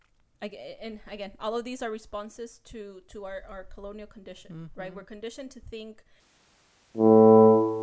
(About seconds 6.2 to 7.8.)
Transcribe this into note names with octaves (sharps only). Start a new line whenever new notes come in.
A2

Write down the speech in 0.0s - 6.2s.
and again all of these are responses to to our, our colonial condition right Mhm. we're conditioned to think